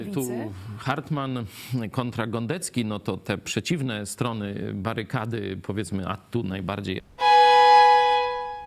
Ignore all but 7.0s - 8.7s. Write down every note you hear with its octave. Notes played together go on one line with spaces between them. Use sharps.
B4 G#5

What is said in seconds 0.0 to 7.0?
tu lewicy. Hartman kontra Gondecki, no to te przeciwne strony barykady, powiedzmy, a tu najbardziej